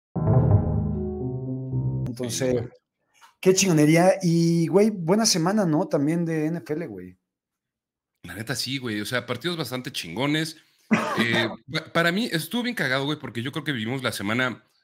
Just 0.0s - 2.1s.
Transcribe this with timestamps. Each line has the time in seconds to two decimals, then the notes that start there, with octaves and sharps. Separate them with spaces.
0.16 D#2
0.27 A2
0.33 C3
0.42 D#2
0.51 G#2
0.67 G#3
0.94 F#4
1.20 C3
1.46 C4
1.71 C2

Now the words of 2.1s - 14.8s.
Entonces, güey. qué chingonería. Y, güey, buena semana, ¿no? También de NFL, güey. La neta sí, güey. O sea, partidos bastante chingones. Eh, pa- para mí estuvo bien cagado, güey, porque yo creo que vivimos la semana